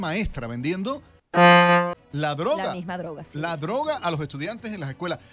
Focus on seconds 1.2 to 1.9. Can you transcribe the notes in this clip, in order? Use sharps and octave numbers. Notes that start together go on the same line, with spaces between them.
F3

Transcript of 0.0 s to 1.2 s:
maestra vendiendo